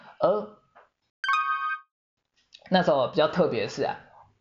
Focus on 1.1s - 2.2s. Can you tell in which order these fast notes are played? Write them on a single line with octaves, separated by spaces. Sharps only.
G6 C#6 D#6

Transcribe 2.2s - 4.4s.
那时候比较特别的是啊，